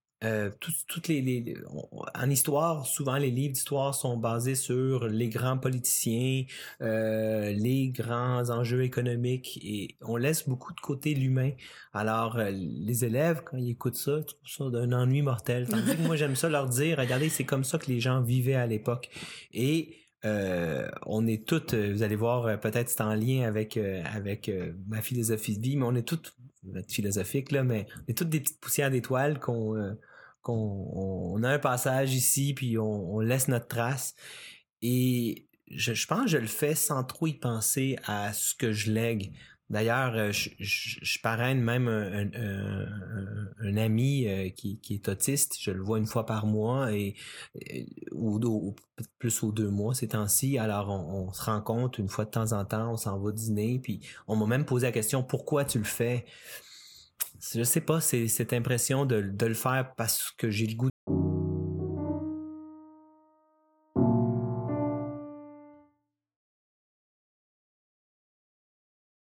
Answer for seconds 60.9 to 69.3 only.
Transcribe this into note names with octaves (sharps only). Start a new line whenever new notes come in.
F#2 D#3 F#3 F#4
F#4
D#4
D4
D#4
C2 A#2 F#3
D4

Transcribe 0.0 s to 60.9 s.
euh, tout- toutes les, les- en histoire, souvent les livres d'histoire sont basés sur les grands politiciens, euh, les grands enjeux économiques et on laisse beaucoup de côté l'humain. Alors euh, les élèves quand ils écoutent ça, ils trouvent ça d'un ennui mortel. Tandis que moi j'aime ça leur dire, regardez c'est comme ça que les gens vivaient à l'époque et euh, on est toutes, euh, vous allez voir, euh, peut-être c'est en lien avec avec ma philosophie de vie, mais on est toutes philosophique là, mais on est toutes des petites poussières d'étoiles qu'on qu'on on, a un passage ici puis on, on laisse notre trace. Et je, je pense que je le fais sans trop y penser à ce que je lègue D'ailleurs, euh, je, je, je, parraine même un, ami euh, qui, est autiste. Je le vois une fois par mois et ou, plus ou deux mois ces temps-ci. Alors, on, on, se rencontre une fois de temps en temps, on s'en va dîner, puis on m'a même posé la question pourquoi tu le fais? Je sais pas, c'est cette impression de, de le faire parce que j'ai le goût